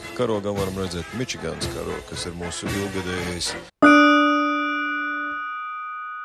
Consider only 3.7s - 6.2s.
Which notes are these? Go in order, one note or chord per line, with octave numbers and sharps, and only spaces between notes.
D4 D#6 F#6 D7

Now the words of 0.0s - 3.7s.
karogam varam redzēt Mičigānas karogu, kas ir mūsu ilgadējais